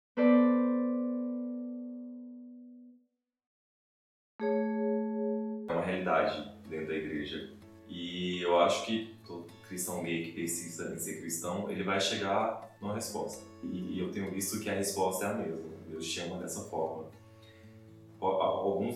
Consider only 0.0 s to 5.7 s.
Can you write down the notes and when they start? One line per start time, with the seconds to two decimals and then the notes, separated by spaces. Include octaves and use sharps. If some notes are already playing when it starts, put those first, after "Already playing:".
0.17 B3 A4 B4 C5 D5
4.40 A3 G#4 C#5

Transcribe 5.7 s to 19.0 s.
uma realidade dentro da igreja. E eu acho que todo cristão gay que precisa em ser cristão, ele vai chegar numa resposta. E eu tenho visto que a resposta é a mesma. Deus chama dessa forma alguns